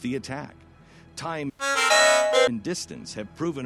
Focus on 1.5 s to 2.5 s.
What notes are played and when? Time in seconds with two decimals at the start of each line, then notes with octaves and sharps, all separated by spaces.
1.61 C#4
1.76 C4 A4 A#4
1.90 B3 C#4 D#5 E5 G#5 A#6
2.33 C4 B4 C5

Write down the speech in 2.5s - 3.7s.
and distance have proven